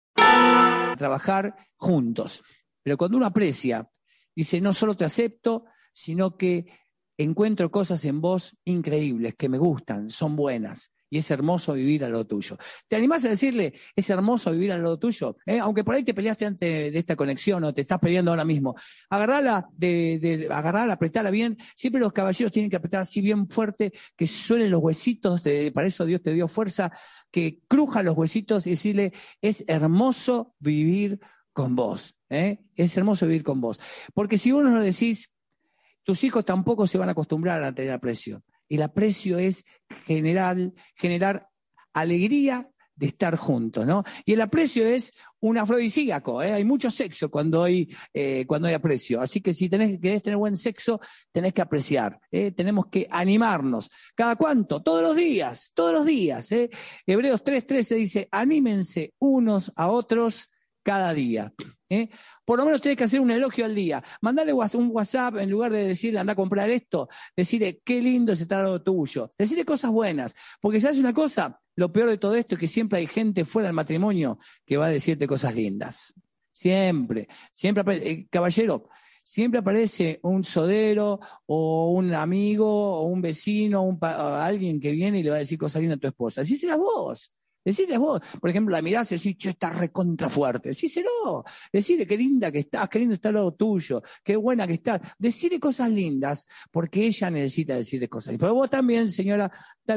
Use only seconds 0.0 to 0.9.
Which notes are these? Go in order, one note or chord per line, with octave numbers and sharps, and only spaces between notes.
F3 B3 A#4 A5 E6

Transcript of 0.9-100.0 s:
trabajar juntos. Pero cuando uno aprecia, dice, no solo te acepto, sino que encuentro cosas en vos increíbles, que me gustan, son buenas y es hermoso vivir a lo tuyo. ¿Te animás a decirle, es hermoso vivir a lo tuyo? ¿Eh? Aunque por ahí te peleaste antes de esta conexión o te estás peleando ahora mismo. Agarrala, de, de, agarrala, apretala bien. Siempre los caballeros tienen que apretar así bien fuerte, que suelen los huesitos, de, para eso Dios te dio fuerza, que cruja los huesitos y decirle, es hermoso vivir con vos. ¿Eh? Es hermoso vivir con vos. Porque si uno lo decís, tus hijos tampoco se van a acostumbrar a tener aprecio. El aprecio es generar, generar alegría de estar juntos, ¿no? Y el aprecio es un afrodisíaco, ¿eh? hay mucho sexo cuando hay, eh, cuando hay aprecio. Así que si tenés, querés tener buen sexo, tenés que apreciar, ¿eh? tenemos que animarnos. ¿Cada cuánto? Todos los días, todos los días. ¿eh? Hebreos 3.13 dice, anímense unos a otros cada día. ¿eh? Por lo menos tienes que hacer un elogio al día. Mandale un WhatsApp en lugar de decirle anda a comprar esto, decirle qué lindo es estar lo tuyo. Decirle cosas buenas. Porque si hace una cosa, lo peor de todo esto es que siempre hay gente fuera del matrimonio que va a decirte cosas lindas. Siempre, siempre, eh, caballero, siempre aparece un sodero o un amigo o un vecino o, un, alguien que viene y le va a decir cosas lindas a tu esposa. Decísela vos. Decirle vos, por ejemplo, la mirás y decís, che, está recontra fuerte. Decíselo. Decirle qué linda que estás, qué lindo está lo tuyo, qué buena que estás. Decirle cosas lindas, porque ella necesita decirle cosas lindas. Pero vos también, señora, está